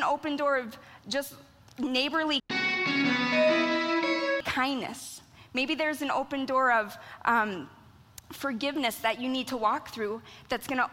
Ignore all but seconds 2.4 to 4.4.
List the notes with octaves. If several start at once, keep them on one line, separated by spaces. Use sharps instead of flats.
F#4
C#4
B3
D#5
E4
C#5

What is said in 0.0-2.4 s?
open door of just neighborly